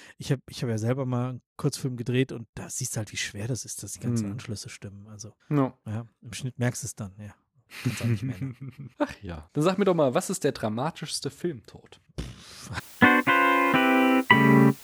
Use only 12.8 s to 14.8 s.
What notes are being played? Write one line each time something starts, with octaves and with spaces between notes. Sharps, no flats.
B3 D4 F#4 C5
C#4 F4 B4 C5
C4 E4 G4 B4
C#3 G3 A3 G4 B5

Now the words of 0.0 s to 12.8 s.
ich habe ich hab ja selber mal einen Kurzfilm gedreht und da siehst du halt, wie schwer das ist, dass die ganzen Hm. Anschlüsse stimmen. Also Ja. ja, im Schnitt merkst du es dann, ja. Ach ja. Dann sag mir doch mal, was ist der dramatischste Filmtod?